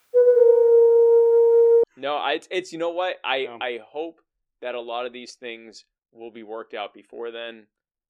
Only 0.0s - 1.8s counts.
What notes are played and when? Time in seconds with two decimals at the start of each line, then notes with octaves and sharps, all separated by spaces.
0.14 B4
0.25 B4
0.34 A#4